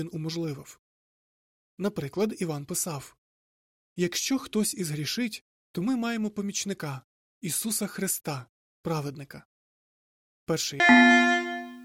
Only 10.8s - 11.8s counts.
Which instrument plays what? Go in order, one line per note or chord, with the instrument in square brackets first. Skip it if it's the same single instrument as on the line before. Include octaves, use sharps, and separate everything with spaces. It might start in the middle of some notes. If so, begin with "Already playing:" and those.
Already playing: [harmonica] F4
[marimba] B3
B3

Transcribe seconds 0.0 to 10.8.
він уможливив. Наприклад, Іван писав Якщо хтось і згрішить, то ми маємо помічника Ісуса Христа, праведника. 1